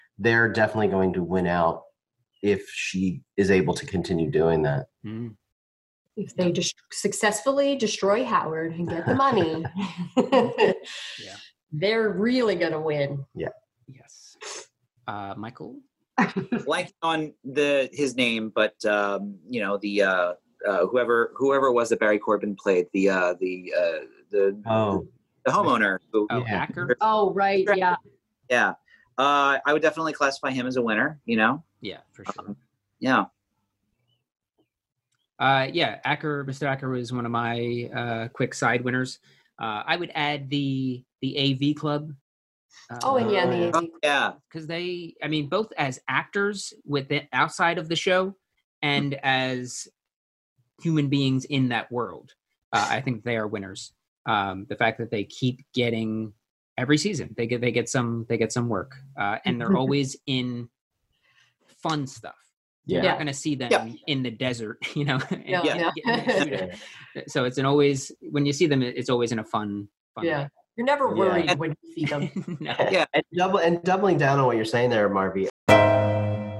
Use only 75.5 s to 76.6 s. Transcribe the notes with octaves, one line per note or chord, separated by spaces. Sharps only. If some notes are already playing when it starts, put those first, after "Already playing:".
G#2 C5 E5 G5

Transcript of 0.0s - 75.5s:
they're definitely going to win out if she is able to continue doing that Mhm. if they just successfully destroy Howard and get the money, Yeah. they're really gonna win. Yeah. Yes. Uh, Michael. blanking on the his name, but um, you know the uh, uh, whoever whoever it was that Barry Corbin played the uh, the uh, the Oh, the homeowner. Who, Oh, Yeah. Acker. Oh, right, yeah. yeah, uh, I would definitely classify him as a winner. You know, Yeah, for sure. yeah, Uh, yeah, Acker, Mr. Acker was one of my uh, quick side winners. Uh, I would add the the AV Club. Uh, Oh, and yeah, the Oh, yeah, because they, I mean, both as actors with it outside of the show and as human beings in that world, uh, I think they are winners. Um, the fact that they keep getting every season, they get they get some they get some work, uh, and they're always in fun stuff. You're not going to see them Yeah. in the desert, you know. and No, get- no. get in the shootout. so it's an always when you see them, it's always in a fun, fun Yeah. You're never Yeah. worried when you see them. No. Yeah. And double and doubling down on what you're saying there, Marby.